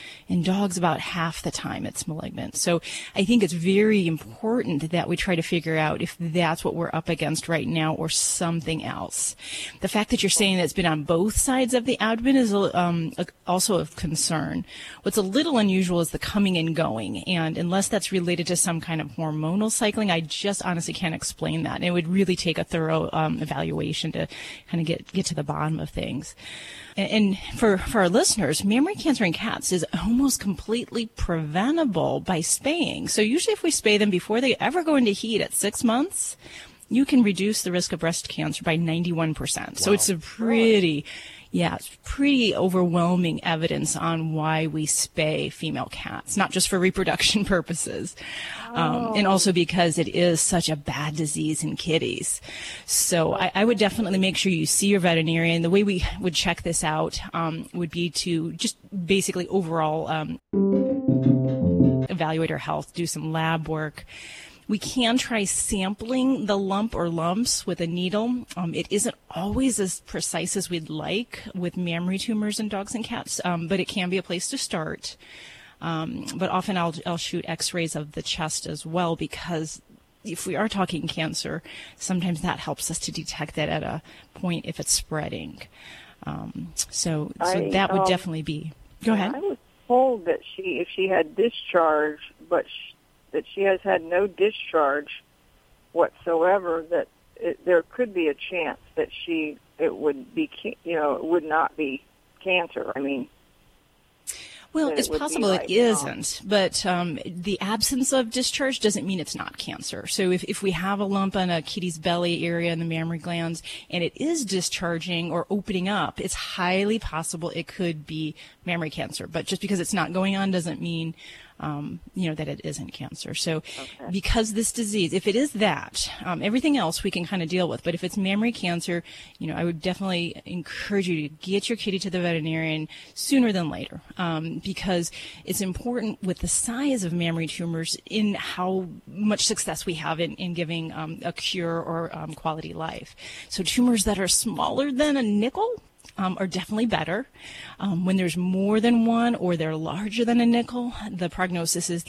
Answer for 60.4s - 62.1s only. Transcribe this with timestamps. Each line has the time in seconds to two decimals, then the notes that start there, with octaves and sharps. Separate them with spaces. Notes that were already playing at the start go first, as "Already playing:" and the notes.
60.53 G3
60.72 C4
60.89 C4
61.08 C3
61.26 C3
61.44 C4
61.61 F2
61.80 C3